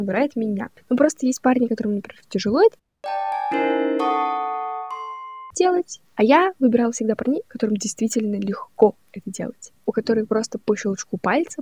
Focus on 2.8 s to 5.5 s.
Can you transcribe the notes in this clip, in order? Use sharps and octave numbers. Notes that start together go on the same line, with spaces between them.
D5 G5 A5
G#5
C#4 D#4 E4 A#4 C5
A4 F#5 A5 C#6 D#6
C6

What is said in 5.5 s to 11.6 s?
делать, а я выбирала всегда парней, которым действительно легко это делать. У которых просто по щелчку пальца